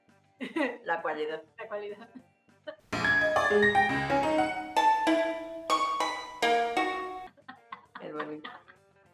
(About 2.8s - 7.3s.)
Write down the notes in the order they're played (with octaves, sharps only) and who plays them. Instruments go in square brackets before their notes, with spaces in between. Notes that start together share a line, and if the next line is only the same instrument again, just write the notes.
[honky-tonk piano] A#1
G#6
D#5
D5
G#3
A#6
G5
C#2
C#4
D#4
F#5
[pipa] A5
E4
C#6
B5
A#3
F#4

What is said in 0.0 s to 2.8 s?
La cualidad. la cualidad.